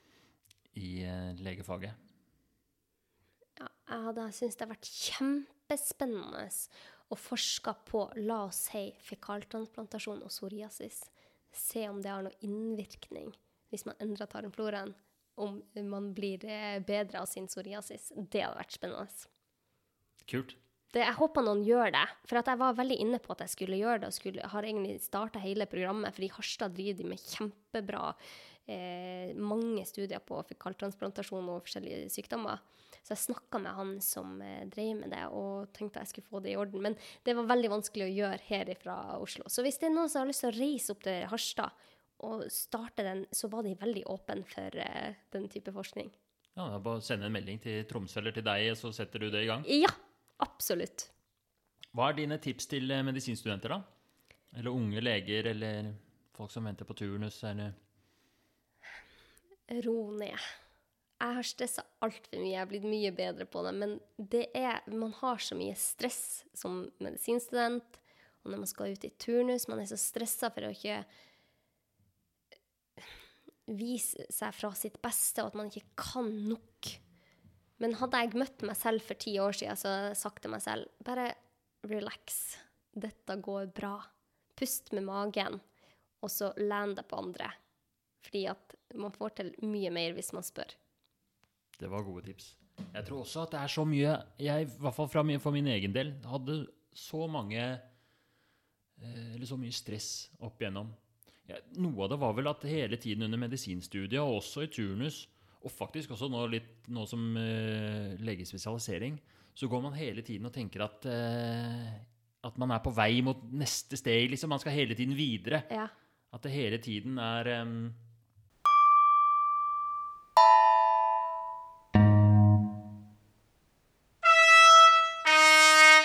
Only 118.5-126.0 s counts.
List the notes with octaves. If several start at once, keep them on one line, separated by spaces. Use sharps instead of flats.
D6
E5 A5 B5
G#2
E5
D#4